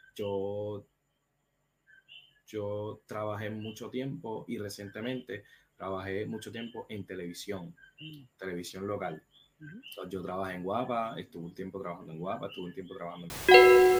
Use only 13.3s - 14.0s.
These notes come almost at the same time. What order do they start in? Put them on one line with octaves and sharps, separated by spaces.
F#4 F#5 B4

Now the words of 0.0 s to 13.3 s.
yo, yo trabajé mucho tiempo y recientemente trabajé mucho tiempo en televisión, mm. televisión local. yo trabajé en Guapa, estuve un tiempo trabajando en Guapa, estuve un tiempo trabajando en